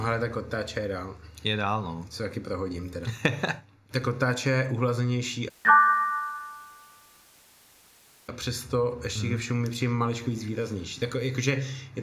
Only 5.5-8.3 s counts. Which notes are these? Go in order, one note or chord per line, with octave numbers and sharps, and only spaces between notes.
A5 D6 F#6 G6 A6 A#6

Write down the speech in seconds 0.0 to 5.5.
hele, tak otáče je dál. Je dál, no. Co taky prohodím teda. tak otáče je uhlazenější